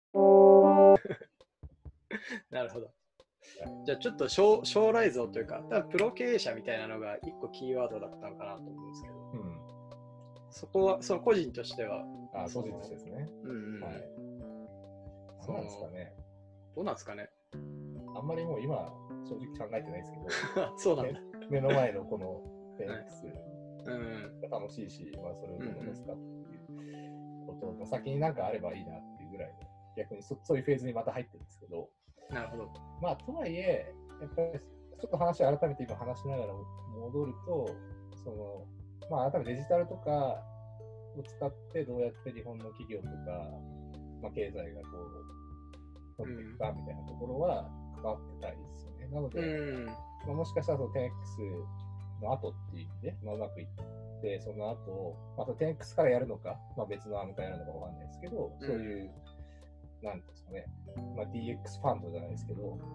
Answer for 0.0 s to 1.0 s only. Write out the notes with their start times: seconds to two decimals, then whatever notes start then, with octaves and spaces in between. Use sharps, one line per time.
0.15 G3 C#4
0.62 G3 D4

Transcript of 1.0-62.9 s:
なるほど。じゃあちょっと将将来像というか多分プロ経営者みたいなのが一個キーワードだったのかなと思うんですけど。うん。そこはその個人としては、あ、個人としてですね。うんうんはい。そうなんですかね。どうなんですかね。あんまりもう今、正直考えてないですけ ど、 そうなんだ、目の前のこの 10X うん。が楽しいし、まあ、それをどう残すかっていうことの先になんかあればいいなっていうぐらいの、逆にそそういうフェーズにまた入ってるんですけど、なるほど。まあ、とはいえ、やっぱりちょっと話を改めて今話しながら戻ると、その、まあ、改めてデジタルとかを使ってどうやって日本の企業とか、まあ、経済がこう、取っていくかみたいなところは、関わってたりですよね。なので、うん。ま あ、もしかしたらその 10X の後っていう意味で、まあ、うまくいっ て、その後、まあ、その 10X からやるのか、まあ、別のアームからやるのかわかんないですけど、うんそういう、なんていうんですかね、まあ、DX ファンドじゃないですけど、